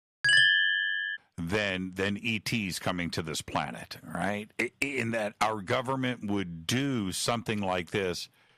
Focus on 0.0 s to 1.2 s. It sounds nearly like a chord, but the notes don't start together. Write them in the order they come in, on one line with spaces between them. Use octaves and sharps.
G#6 F#7 A6 G7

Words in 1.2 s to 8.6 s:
than than ETs coming to this planet, right? In that our government would do something like this